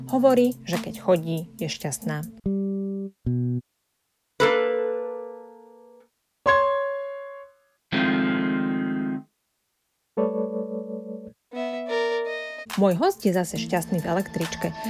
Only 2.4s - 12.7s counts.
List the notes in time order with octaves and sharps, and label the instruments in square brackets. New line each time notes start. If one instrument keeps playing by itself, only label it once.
[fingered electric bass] G3
B2
[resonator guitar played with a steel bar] A#3 A4 B4
[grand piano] C#5 C6 G#6
[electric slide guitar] D#3 F3 G#3 A3 C4
[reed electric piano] G3 A3 A4 B4 C#5 D5
[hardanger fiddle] B3 E5
A#4 D5
D#5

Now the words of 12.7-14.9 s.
Môj host je zase šťastný v električke.